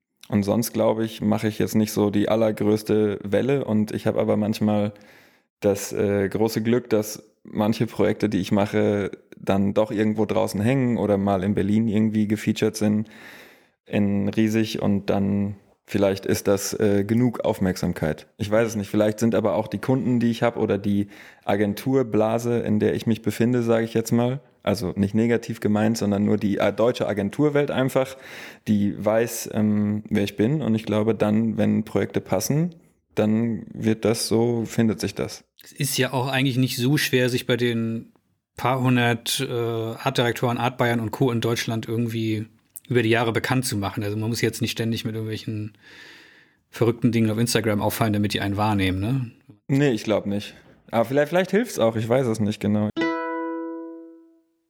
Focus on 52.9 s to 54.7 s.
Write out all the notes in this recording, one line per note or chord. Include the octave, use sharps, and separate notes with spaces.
E4 B4